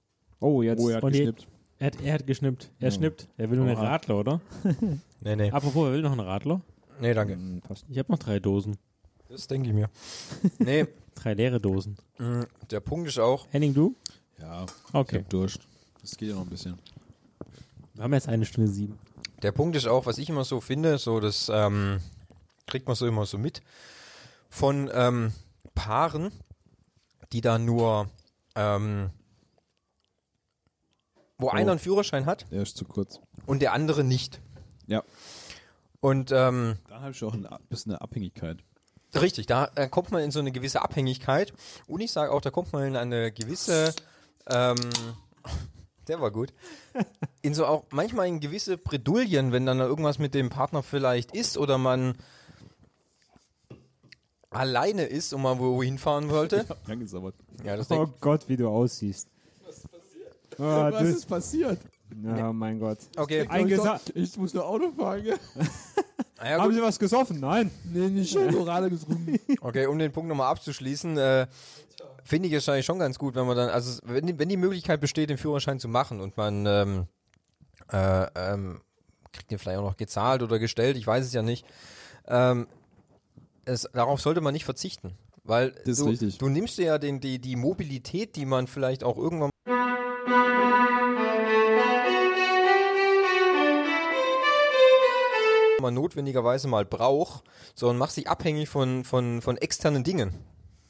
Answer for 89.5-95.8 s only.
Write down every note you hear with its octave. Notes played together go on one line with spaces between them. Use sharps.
B3
B3
B3
A3
A3
B3
F#4
F#4
G4
G4
F#4
D4
E4
C5
D5
C5
B4
A4